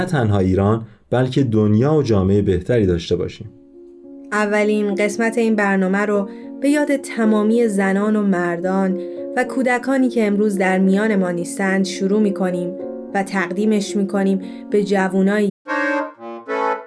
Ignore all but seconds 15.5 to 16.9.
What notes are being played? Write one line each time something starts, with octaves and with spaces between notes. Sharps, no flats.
D4 D#4 A#4 C5 C#5
A#2
A3 C#4 A4 B4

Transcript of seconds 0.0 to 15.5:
تنها ایران بلکه دنیا و جامعه بهتری داشته باشیم اولین قسمت این برنامه رو به یاد تمامی زنان و مردان و کودکانی که امروز در میان ما نیستند شروع می کنیم و تقدیمش می‌کنیم به جوونایی